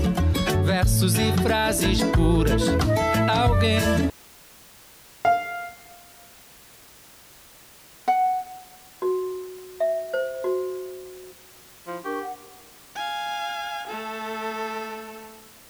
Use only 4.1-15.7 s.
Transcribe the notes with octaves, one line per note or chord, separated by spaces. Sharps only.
F5
F#5
F#4
E5
C5
F#4
F3 E4
D4 G4 A#4 C#6
F#5
F5 G#5
A3 A4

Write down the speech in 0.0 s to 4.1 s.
versos e frases puras. Alguém